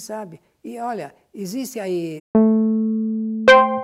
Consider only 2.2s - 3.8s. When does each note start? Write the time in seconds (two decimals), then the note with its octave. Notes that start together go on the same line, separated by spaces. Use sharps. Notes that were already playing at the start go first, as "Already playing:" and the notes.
2.35 A3
3.48 C5 G5 C6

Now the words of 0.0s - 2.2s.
sabe. E olha, existe aí